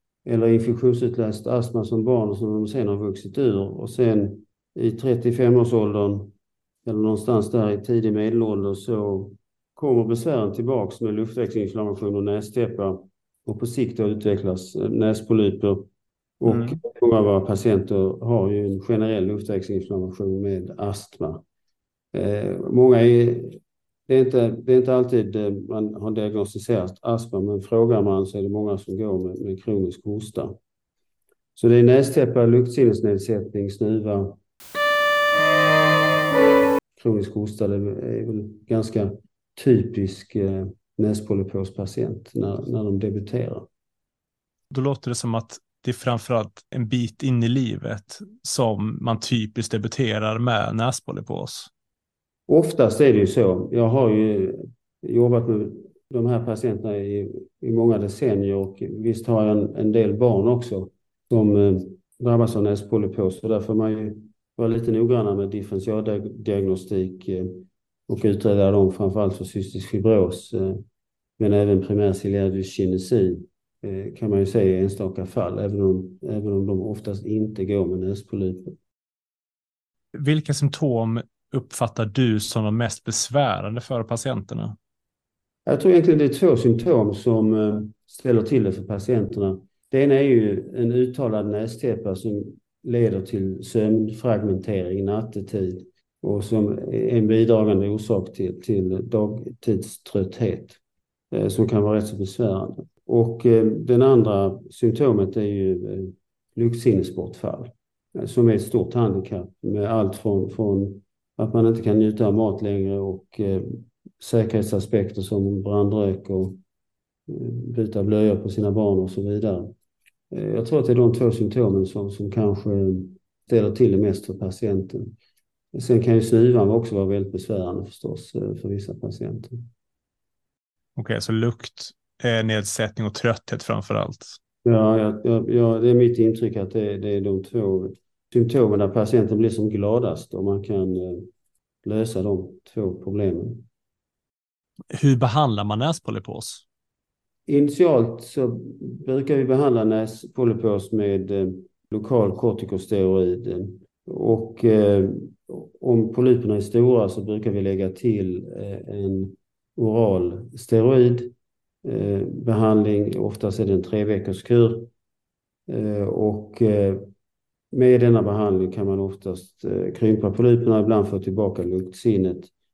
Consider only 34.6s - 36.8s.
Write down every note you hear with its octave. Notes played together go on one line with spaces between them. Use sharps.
D5
D#3 C5 D#5
C#4 A4 B4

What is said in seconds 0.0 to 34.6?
eller infektionsutlöst astma som barn som de sen har vuxit ur och sen i 35-årsåldern eller någonstans där i tidig medelålder så kommer besvären tillbaks med luftvägsinflammation och nästäppa och på sikt då utvecklas näspolyper. Och mm. många av våra patienter har ju en generell luftvägsinflammation med astma. Eh, många är det är, inte, det är inte alltid eh, man har diagnostiserat astma, men frågar man så är det många som går med, med kronisk hosta. Så det är nästäppa, luktsinnesnedsättning, snuva,